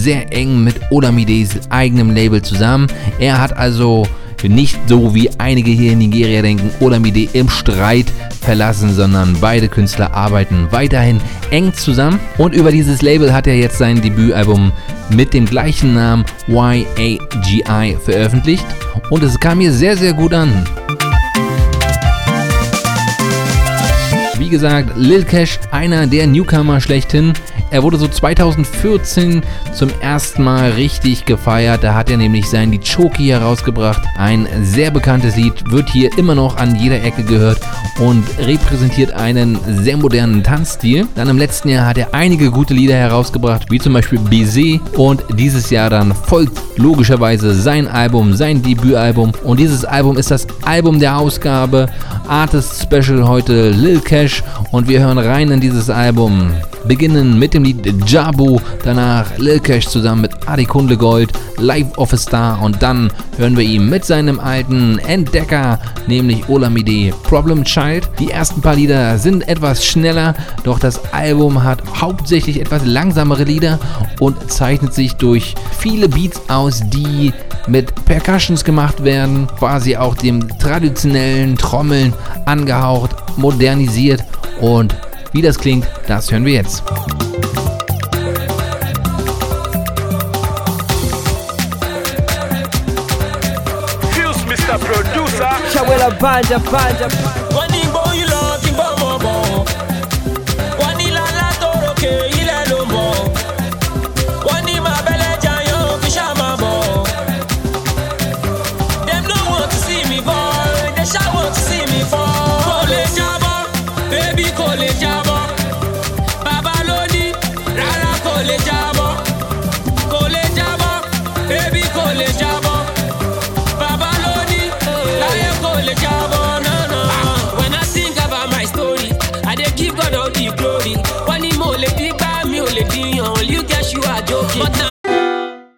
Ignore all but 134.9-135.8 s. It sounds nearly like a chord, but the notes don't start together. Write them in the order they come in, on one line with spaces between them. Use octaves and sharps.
G4 B3 F4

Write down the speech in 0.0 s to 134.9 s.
sehr eng mit Olamides eigenem Label zusammen. Er hat also nicht so wie einige hier in Nigeria denken, Olamide im Streit verlassen, sondern beide Künstler arbeiten weiterhin eng zusammen. Und über dieses Label hat er jetzt sein Debütalbum mit dem gleichen Namen YAGI veröffentlicht. Und es kam mir sehr, sehr gut an. Wie gesagt, Lil Cash, einer der Newcomer schlechthin. Er wurde so 2014 zum ersten Mal richtig gefeiert. Da hat er nämlich sein Die Choki herausgebracht. Ein sehr bekanntes Lied, wird hier immer noch an jeder Ecke gehört und repräsentiert einen sehr modernen Tanzstil. Dann im letzten Jahr hat er einige gute Lieder herausgebracht, wie zum Beispiel Baiser. Und dieses Jahr dann folgt logischerweise sein Album, sein Debütalbum. Und dieses Album ist das Album der Ausgabe. Artist Special heute Lil Cash. Und wir hören rein in dieses Album. Beginnen mit dem Lied Jabo, danach Lil Cash zusammen mit Adi Kundegold, Live of a Star und dann hören wir ihn mit seinem alten Entdecker, nämlich Olamide Problem Child. Die ersten paar Lieder sind etwas schneller, doch das Album hat hauptsächlich etwas langsamere Lieder und zeichnet sich durch viele Beats aus, die mit Percussions gemacht werden, quasi auch dem traditionellen Trommeln angehaucht, modernisiert und wie das klingt, das hören wir jetzt. Producer. Chawela Banja, Banja, wọ́n